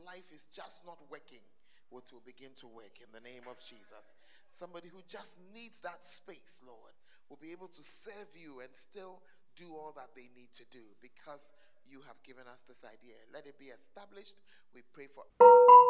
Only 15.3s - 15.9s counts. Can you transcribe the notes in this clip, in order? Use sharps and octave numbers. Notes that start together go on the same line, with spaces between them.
B4 A#5
B5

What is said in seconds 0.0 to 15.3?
life is just not working will begin to work in the name of Jesus. Somebody who just needs that space, Lord, will be able to serve you and still do all that they need to do because you have given us this idea. Let it be established. We pray for